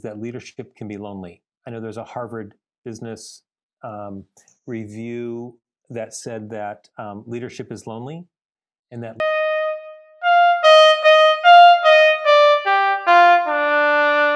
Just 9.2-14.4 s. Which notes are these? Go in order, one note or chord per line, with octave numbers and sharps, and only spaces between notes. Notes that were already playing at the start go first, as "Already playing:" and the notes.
Already playing: D#5
F5
D#5
D#5
F5
D#5
D5
G4
F4
D4